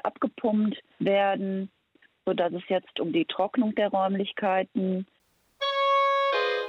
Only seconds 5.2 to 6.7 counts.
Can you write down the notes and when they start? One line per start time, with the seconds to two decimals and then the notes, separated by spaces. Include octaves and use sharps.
5.62 C#5
6.32 F4 G#4 B4 C5 D5 D#5